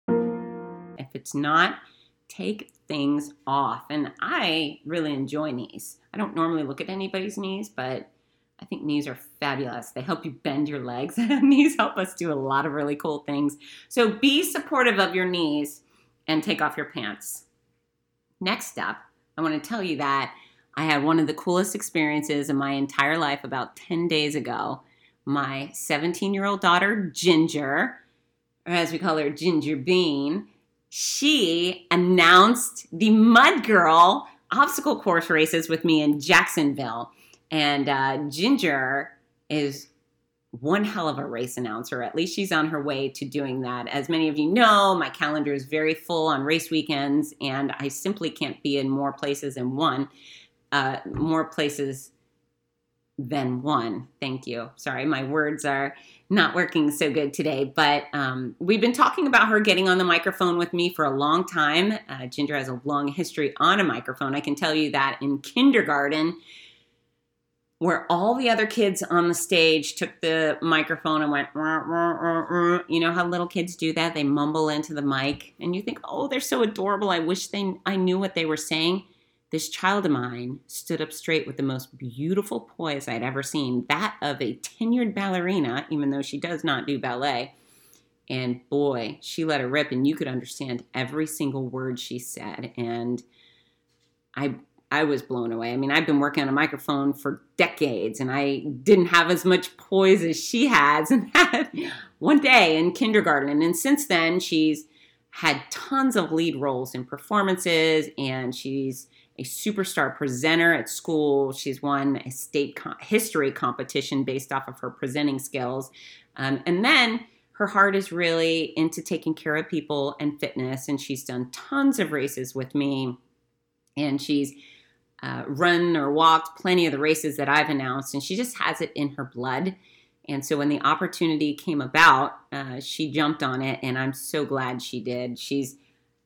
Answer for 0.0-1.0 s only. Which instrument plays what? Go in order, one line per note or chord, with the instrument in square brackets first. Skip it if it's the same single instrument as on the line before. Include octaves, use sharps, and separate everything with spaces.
[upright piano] F3 A#3 F4 A#4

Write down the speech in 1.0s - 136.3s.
If it's not, take things off. And I really enjoy knees. I don't normally look at anybody's knees, but I think knees are fabulous. They help you bend your legs. And knees help us do a lot of really cool things. So be supportive of your knees and take off your pants. Next up, I want to tell you that I had one of the coolest experiences in my entire life about 10 days ago. My 17 year old daughter, Ginger, or as we call her, Ginger Bean, she announced the Mud Girl obstacle course races with me in Jacksonville. And uh, Ginger is one hell of a race announcer. At least she's on her way to doing that. As many of you know, my calendar is very full on race weekends, and I simply can't be in more places than one, uh, more places than one. Thank you. Sorry, my words are not working so good today, but um, we've been talking about her getting on the microphone with me for a long time. Uh, Ginger has a long history on a microphone. I can tell you that in kindergarten, where all the other kids on the stage took the microphone and went, rah, rah, rah, you know how little kids do that? They mumble into the mic, and you think, oh, they're so adorable. I wish they I knew what they were saying. This child of mine stood up straight with the most beautiful poise I'd ever seen, that of a tenured ballerina, even though she does not do ballet. And boy, she let it rip, and you could understand every single word she said. And I I was blown away. I mean, I've been working on a microphone for decades and I didn't have as much poise as she has and had one day in kindergarten. And since then, she's had tons of lead roles in performances and she's a superstar presenter at school. She's won a state history competition based off of her presenting skills. Um, and then her heart is really into taking care of people and fitness. And she's done tons of races with me. And she's uh, run or walked plenty of the races that I've announced. And she just has it in her blood. And so when the opportunity came about, uh, she jumped on it. And I'm so glad she did. She's